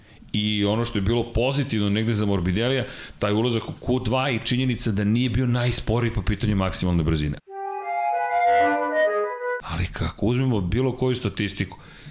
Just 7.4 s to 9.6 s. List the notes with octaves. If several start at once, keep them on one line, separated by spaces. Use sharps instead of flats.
G4
G#5
F5
G#5
B4
F5
B4
D4
B4
D#5
G#4
B4
B4